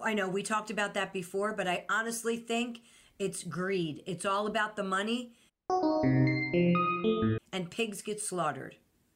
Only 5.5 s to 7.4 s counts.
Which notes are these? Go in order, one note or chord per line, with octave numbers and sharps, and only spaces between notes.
F#4
D#4
C3
C7
F3
D#6
A3
A2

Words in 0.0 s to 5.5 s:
I know we talked about that before, but I honestly think it's greed. It's all about the money,